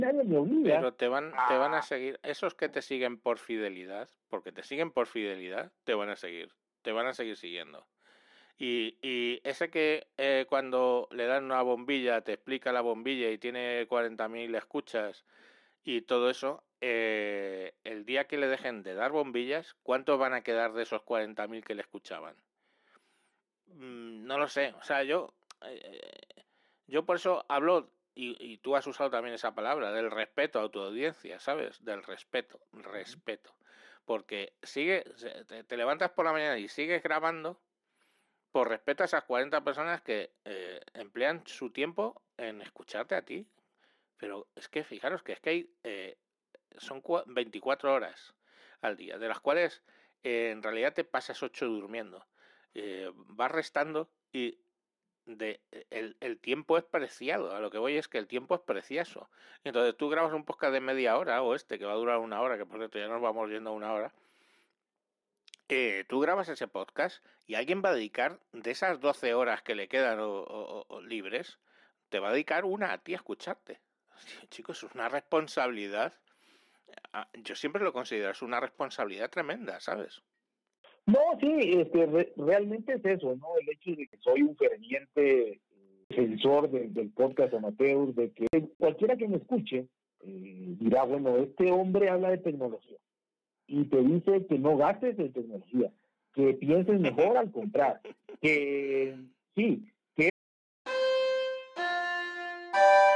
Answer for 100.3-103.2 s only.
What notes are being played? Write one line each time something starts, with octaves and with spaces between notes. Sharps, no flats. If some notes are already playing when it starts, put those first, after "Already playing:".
C5
F4
D5 G5 B5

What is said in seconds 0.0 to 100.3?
nadie me obliga. Pero te van, te van a seguir, esos que te siguen por fidelidad, porque te siguen por fidelidad, te van a seguir, te van a seguir siguiendo. Y, y ese que eh, cuando le dan una bombilla, te explica la bombilla y tiene 40.000 escuchas y todo eso, eh, el día que le dejen de dar bombillas, ¿cuántos van a quedar de esos 40.000 que le escuchaban? Mm, no lo sé, o sea, yo, eh, yo por eso hablo, y, y, tú has usado también esa palabra, del respeto a tu audiencia, ¿sabes? Del respeto, respeto. Porque sigue, te, te levantas por la mañana y sigues grabando por respeto a esas 40 personas que eh, emplean su tiempo en escucharte a ti. Pero es que fijaros que es que hay, eh, son 24 horas al día, de las cuales eh, en realidad te pasas 8 durmiendo. Eh, vas restando y de, el, tiempo es preciado. A lo que voy es que el tiempo es precioso. Entonces tú grabas un podcast de media hora o este que va a durar una hora, que por cierto ya nos vamos yendo una hora. Eh, tú grabas ese podcast y alguien va a dedicar de esas 12 horas que le quedan libres, te va a dedicar una a ti a escucharte. Chicos, es una responsabilidad. Ah, yo siempre lo considero, es una responsabilidad tremenda, ¿sabes? No, sí, este, realmente es eso, ¿no? El hecho de que soy un ferviente defensor del podcast amateur, de que cualquiera que me escuche eh, dirá, bueno, este hombre habla de tecnología y te dice que no gastes en tecnología, que pienses mejor al comprar, que sí, que